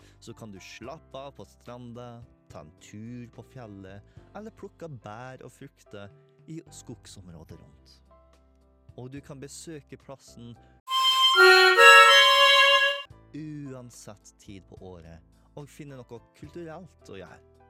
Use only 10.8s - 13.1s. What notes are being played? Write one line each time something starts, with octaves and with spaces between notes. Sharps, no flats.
C6
F#4 G5 F6
A#4 C#5 E6
C#5 C6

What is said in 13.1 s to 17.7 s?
uansett tid på året og finne noe kulturelt å gjøre.